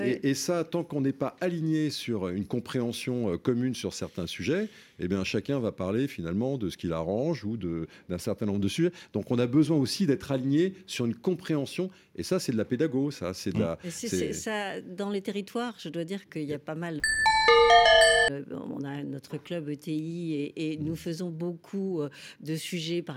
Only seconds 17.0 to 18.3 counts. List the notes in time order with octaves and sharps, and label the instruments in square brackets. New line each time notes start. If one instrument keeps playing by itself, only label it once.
[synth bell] A6
A5
A#4
F5
E5
A6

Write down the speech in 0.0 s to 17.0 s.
Et, ça, tant qu'on n'est pas aligné sur une compréhension euh, commune sur certains sujets, eh bien, chacun va parler finalement de ce qu'il arrange ou de- d'un certain nombre de sujets. Donc, on a besoin aussi d'être aligné sur une compréhension. Et ça, c'est de la pédago, ça. C'est de la. Ça, dans les territoires territoire, je dois dire qu'il y a pas mal.